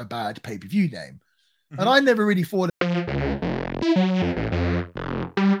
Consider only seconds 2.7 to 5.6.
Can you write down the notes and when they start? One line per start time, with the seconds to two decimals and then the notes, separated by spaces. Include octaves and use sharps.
2.81 F3
3.07 C#2
3.42 F1
3.82 E4
3.96 F#3
4.22 F2
4.36 A1
4.52 F2
4.96 F1
5.37 G3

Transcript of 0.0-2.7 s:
bad pay per view name." Mhm. And I never really thought